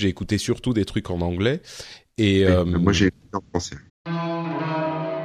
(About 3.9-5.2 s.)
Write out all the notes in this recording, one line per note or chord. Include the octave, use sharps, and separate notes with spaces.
E3
D#3
C#3
D#3
F#2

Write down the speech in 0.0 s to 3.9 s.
J'ai écouté surtout des trucs en anglais et euh, moi, j'ai écouté en français.